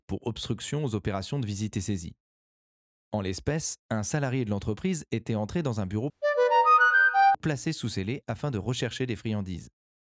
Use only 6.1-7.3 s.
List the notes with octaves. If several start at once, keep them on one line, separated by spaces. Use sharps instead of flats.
D5
B4
A#5
D#6
F#6
G6
G5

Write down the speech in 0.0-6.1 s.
pour obstruction aux opérations de visite et saisie. En l'espèce, un salarié de l'entreprise était entré dans un bureau